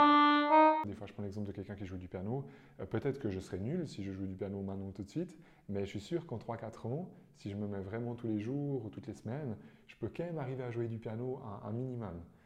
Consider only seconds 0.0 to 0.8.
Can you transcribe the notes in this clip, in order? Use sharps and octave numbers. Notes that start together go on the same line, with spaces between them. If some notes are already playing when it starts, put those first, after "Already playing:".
Already playing: D4
D#4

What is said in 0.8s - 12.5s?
Des fois, je prends l'exemple de quelqu'un qui joue du piano. Euh, peut-être que je serais nul si je joue du piano maintenant tout de suite, mais je suis sûr qu'en 3-4 ans, si je me mets vraiment tous les jours ou toutes les semaines, je peux quand même arriver à jouer du piano un, un minimum.